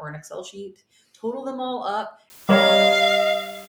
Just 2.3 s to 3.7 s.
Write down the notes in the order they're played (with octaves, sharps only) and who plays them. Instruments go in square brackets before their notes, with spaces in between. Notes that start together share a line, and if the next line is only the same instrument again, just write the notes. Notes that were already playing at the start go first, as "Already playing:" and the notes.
[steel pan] G3 A#4 C#5 [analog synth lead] D#5 [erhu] F5